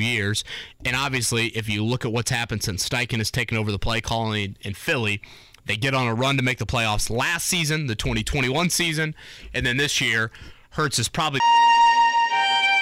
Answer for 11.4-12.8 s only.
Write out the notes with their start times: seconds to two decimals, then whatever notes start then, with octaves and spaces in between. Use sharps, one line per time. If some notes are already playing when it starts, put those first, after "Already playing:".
Already playing: A#5
12.33 G5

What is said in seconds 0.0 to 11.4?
years. And obviously, if you look at what's happened since Steichen has taken over the play calling in Philly, they get on a run to make the playoffs last season, the 2021 season. And then this year, Hurts is probably